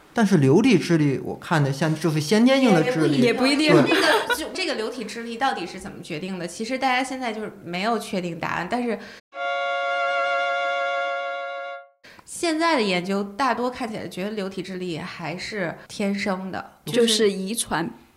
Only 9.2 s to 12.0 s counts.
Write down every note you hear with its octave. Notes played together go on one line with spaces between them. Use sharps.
C#5 F5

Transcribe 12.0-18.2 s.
现在的研究大多看起来觉得流体智力还是天生的，就是遗传